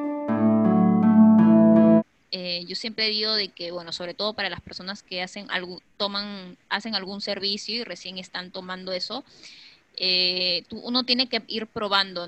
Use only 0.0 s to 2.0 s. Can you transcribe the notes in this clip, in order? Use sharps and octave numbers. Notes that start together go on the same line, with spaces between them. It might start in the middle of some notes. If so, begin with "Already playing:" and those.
Already playing: D4
A2
F#3
A3
E3
E3